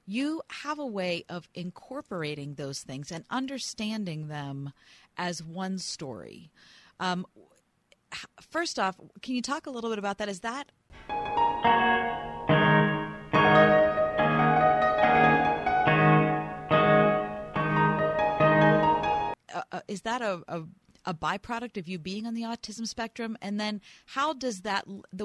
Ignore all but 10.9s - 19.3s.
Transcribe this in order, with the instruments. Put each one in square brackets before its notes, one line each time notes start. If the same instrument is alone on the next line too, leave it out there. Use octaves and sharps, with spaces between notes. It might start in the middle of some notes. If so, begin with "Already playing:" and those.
[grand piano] G#5
G#5
A#5
[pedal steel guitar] A#3 F#4 C#5 [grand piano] A#5
[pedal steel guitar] D#3 G#3 D#4 A#4 C#5
[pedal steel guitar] D#3 G#3 D#4 A#4 C#5 [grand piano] C#6
[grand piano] F#5
D#5
D#5
[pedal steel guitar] D#3 A#3 C#4 G#4 [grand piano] G#5
[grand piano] F#5
F#5
D#5
D#5
G#5
[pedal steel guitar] D#3 A#3 C#4 G#4 [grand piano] F#5
[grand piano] F#5
G#5
G#5
F#5
[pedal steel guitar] D#3 G#3 C#4 F#4
[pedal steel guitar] D#3 G#3 C#4 F#4 [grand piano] D#5
[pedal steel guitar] D#3 G#3 D#4 [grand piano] C#6
[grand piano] A#5
D#5
G#5
[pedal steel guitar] D#3 G#3 D#4 [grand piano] D#5
[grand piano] G#5
A#5
G#5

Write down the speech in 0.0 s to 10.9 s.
you have a way of incorporating those things and understanding them as one story. Um, first off, can you talk a little bit about that? Is that